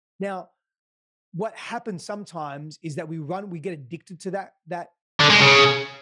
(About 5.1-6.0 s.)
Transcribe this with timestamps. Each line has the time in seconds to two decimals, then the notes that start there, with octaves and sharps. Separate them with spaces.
5.20 D3
5.30 G#3
5.40 C#3